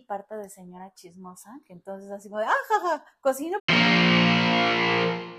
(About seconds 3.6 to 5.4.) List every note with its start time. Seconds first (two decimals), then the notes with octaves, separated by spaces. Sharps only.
3.70 F3 A#3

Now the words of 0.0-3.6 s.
parte de señora chismosa, que entonces así como de, ah, jaja, cocino,